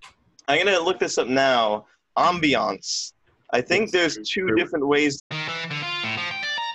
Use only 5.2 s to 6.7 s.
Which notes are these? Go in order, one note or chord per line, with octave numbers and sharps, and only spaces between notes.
D#3
E3
D3
F4
A2
F3
G5
D5
A#5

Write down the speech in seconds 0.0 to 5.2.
I'm gonna look this up now. Ambiance. I think there's two different ways